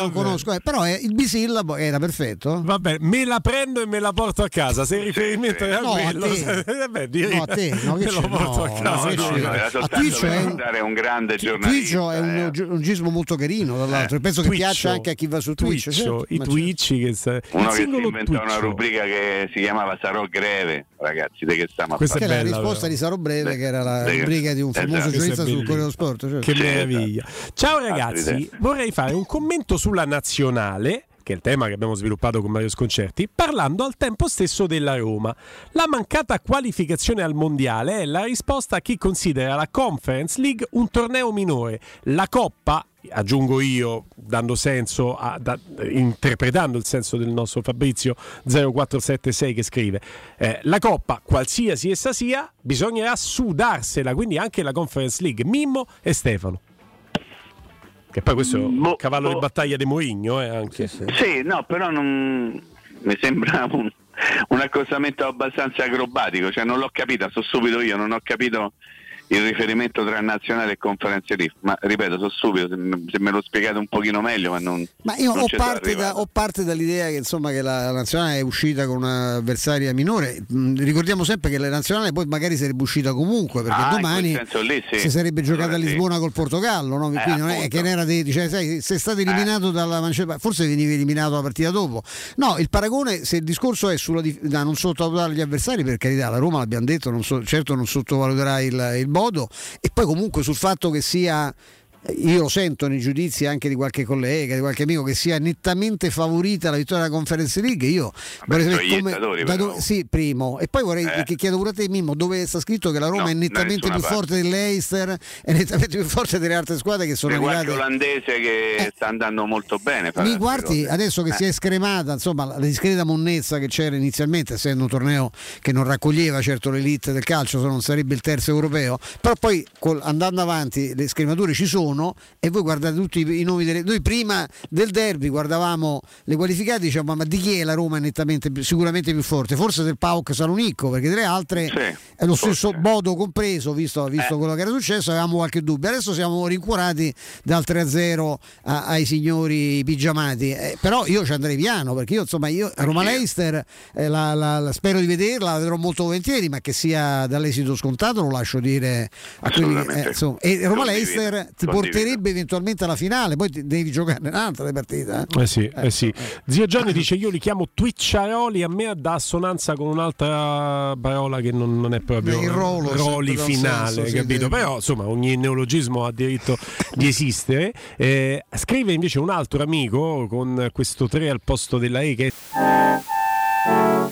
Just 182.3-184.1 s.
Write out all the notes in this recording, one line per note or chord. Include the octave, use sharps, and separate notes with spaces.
D3 G3 C4 D#4 G5 A5
G5 A5
C#3 F#3 A3 C#4 E4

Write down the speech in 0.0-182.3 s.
che non conosco eh, però il bisillabo era perfetto. Vabbè, me la prendo e me la porto a casa se il riferimento è a no, quello. a te. Vabbè, direi, no, a te no, me lo porto a casa no, no, a Twitch è un, un grande giornalista è un un gismo molto carino dall'altro eh, penso che piaccia anche a chi va su Twitch, Twitch certo, i Twitch che sta... uno che si inventò una rubrica che si chiamava Sarò Greve ragazzi di che stiamo Questa a parlare? è la risposta di Sarò Breve che era la rubrica di un famoso esatto. giornalista sul Corriere dello Sport cioè. che meraviglia. Ciao ragazzi. vorrei fare un commento sulla nazionale che è il tema che abbiamo sviluppato con Mario Sconcerti, parlando al tempo stesso della Roma. La mancata qualificazione al mondiale è la risposta a chi considera la Conference League un torneo minore. La Coppa aggiungo io, dando senso, a, da, interpretando il senso del nostro Fabrizio 0476 che scrive, eh, la Coppa, qualsiasi essa sia, bisognerà sudarsela, quindi anche la Conference League, Mimmo e Stefano. Che poi questo è un cavallo boh. di battaglia di Moigno, eh, anche. Sì, sì, no, però non... mi sembra un, un accostamento abbastanza acrobatico, cioè non l'ho capito, so subito io, non ho capito il riferimento tra nazionale e conferenze RIF, ma ripeto, sono stupido, se, me lo spiegate un pochino meglio, ma non... Ma io non ho, parte da, ho, parte dall'idea che, insomma, che la, nazionale è uscita con un'avversaria minore, mm, ricordiamo sempre che la nazionale poi magari sarebbe uscita comunque, perché ah, domani lì, sì. si sarebbe giocata a Lisbona sì. col Portogallo, no? eh, quindi non è che ne era dei, cioè, sai, sei stato eliminato eh. dalla Manchester, forse venivi eliminato la partita dopo. No, il paragone, se il discorso è sulla, da non sottovalutare gli avversari, per carità, la Roma l'abbiamo detto, non so, certo non sottovaluterà il, il Bodo, e poi comunque sul fatto che sia io lo sento nei giudizi anche di qualche collega, di qualche amico che sia nettamente favorita la vittoria della Conference League. Io Vabbè, vorrei sapere come. Dove, sì, primo. E poi vorrei eh. che chiedo pure a te, Mimmo, dove sta scritto che la Roma no, è nettamente più parte. forte dell'Eister, è nettamente più forte delle altre squadre che sono arrivate. qualche olandese che eh. sta andando molto bene. Mi guardi adesso che eh. si è scremata insomma, la discreta monnezza che c'era inizialmente, essendo un torneo che non raccoglieva certo l'elite del calcio, se non sarebbe il terzo europeo, però poi col, andando avanti le scremature ci sono sono e voi guardate tutti i nomi delle... Noi prima del derby guardavamo le qualificate diciamo ma di chi è la Roma è nettamente sicuramente più forte? Forse del PAOK Salonicco perché delle altre sì, è lo forse. stesso Bodo compreso visto, visto eh. quello che era successo avevamo qualche dubbio adesso siamo rincuorati dal 3-0 a, ai signori pigiamati eh, però io ci andrei piano perché io insomma io Roma Leister eh, la, la, la, spero di vederla la vedrò molto volentieri ma che sia dall'esito scontato lo lascio dire a quelli eh, insomma, e Roma Leister ti porterebbe eventualmente alla finale, poi devi giocare un'altra partita. Eh, eh sì, eh, sì. Zio Gianni dice: Io li chiamo Twitcharoli, a me dà assonanza con un'altra parola che non, non è proprio il ruolo, roli finale, senso, capito? Sì, Però insomma, ogni neologismo ha diritto di esistere. Eh, scrive invece un altro amico con questo 3 al posto della E che è